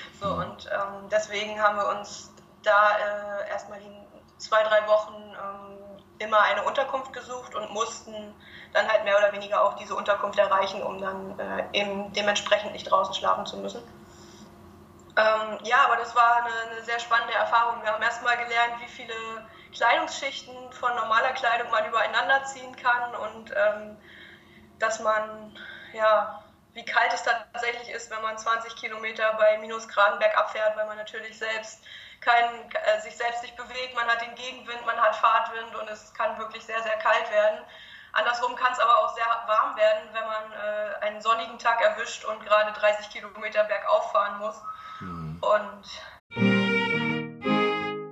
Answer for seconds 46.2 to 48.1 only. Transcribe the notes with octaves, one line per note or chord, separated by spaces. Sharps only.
A#2 G3 C4 A#4
D#3 A#3
D#3 G#3 C4 G#4